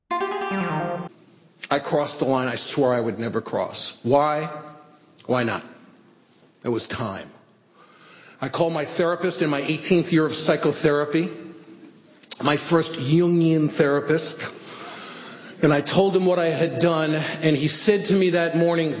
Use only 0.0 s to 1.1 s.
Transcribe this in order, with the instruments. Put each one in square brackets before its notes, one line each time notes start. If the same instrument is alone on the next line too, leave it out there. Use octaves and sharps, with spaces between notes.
[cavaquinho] F4
G4
G#4
G4
[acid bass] G3
F3
D#3
F3